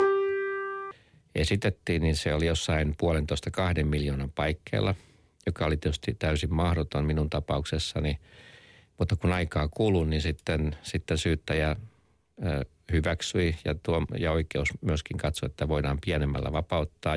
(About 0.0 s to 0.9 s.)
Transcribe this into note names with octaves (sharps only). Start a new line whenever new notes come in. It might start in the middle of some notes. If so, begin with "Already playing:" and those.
Already playing: G4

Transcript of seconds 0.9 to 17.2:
esitettiin, niin se oli jossain puolentoista kahden miljoonan paikkeilla, joka oli tietysti täysin mahdoton minun tapauksessani. Mutta kun aikaa kului, niin sitten, sitten syyttäjä hyväksyi ja, tuo, ja oikeus myöskin katsoi, että voidaan pienemmällä vapauttaa.